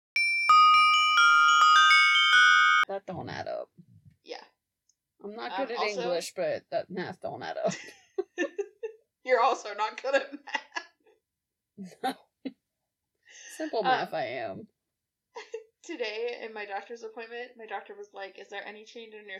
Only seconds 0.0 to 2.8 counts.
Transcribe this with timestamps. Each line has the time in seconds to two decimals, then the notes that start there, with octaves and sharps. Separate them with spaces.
0.16 D7
0.49 D#6
0.74 D7
0.94 F#7
1.17 F6
1.48 F#7
1.61 D#6
1.76 G6
1.90 C#7
2.15 G7
2.33 F#6